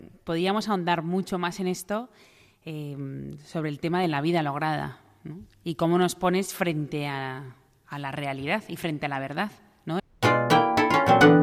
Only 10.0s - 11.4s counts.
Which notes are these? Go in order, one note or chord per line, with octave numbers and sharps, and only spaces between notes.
B2 G#3 F4 D5
A#3 E4 G5
E4 A4
C#4 F4
A#2 F#3 C4
D3 E3 B3 D4 F#5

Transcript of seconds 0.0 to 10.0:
podríamos ahondar mucho más en esto eh, sobre el tema de la vida lograda ¿no? y cómo nos pones frente a, a la realidad y frente a la verdad. ¿no?